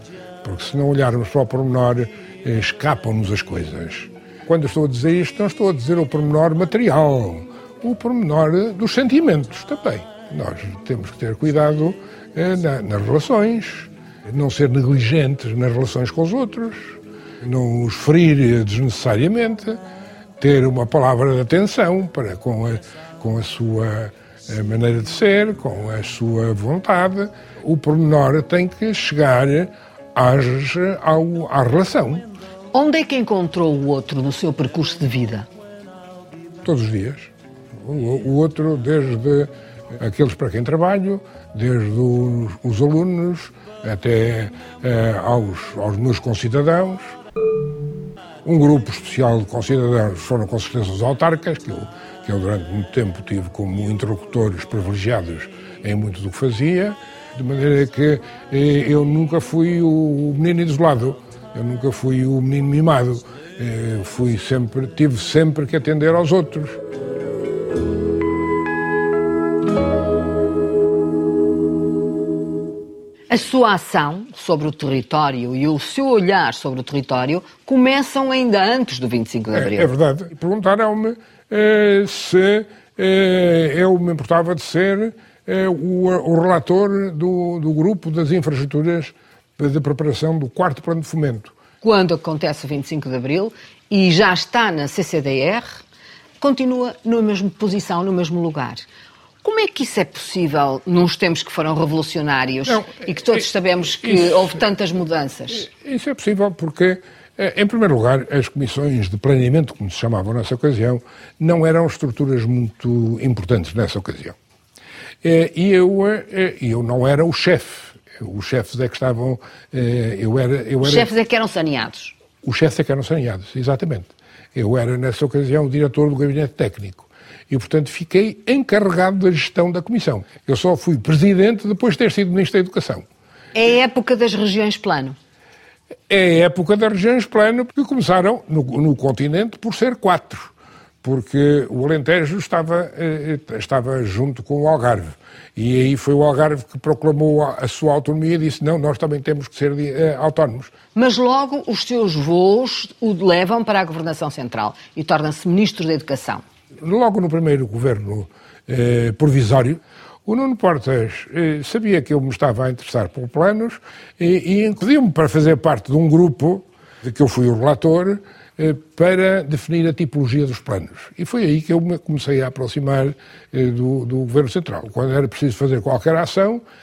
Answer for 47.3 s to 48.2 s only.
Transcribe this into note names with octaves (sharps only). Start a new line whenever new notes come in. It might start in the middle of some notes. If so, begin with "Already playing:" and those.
F#3 A4
D3
D3
F#3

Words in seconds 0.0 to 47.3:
Porque se não olharmos para o pormenor, eh, escapam-nos as coisas. Quando eu estou a dizer isto, não estou a dizer o pormenor material, o pormenor eh, dos sentimentos também. Nós temos que ter cuidado eh, na- nas relações, não ser negligentes nas relações com os outros, não os ferir desnecessariamente, ter uma palavra de atenção para com a, com a sua eh, maneira de ser, com a sua vontade. O pormenor tem que chegar às, ao, à relação, Onde é que encontrou o outro no seu percurso de vida? todos os dias. O, o outro, desde aqueles para quem trabalho, desde os, os alunos até eh, aos, aos meus concidadãos.